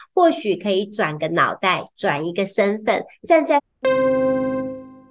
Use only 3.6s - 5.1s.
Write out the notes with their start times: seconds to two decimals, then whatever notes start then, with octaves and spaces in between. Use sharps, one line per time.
3.85 G#1 C#2 C4 C5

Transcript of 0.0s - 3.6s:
或许可以转个脑袋，转一个身份，站在。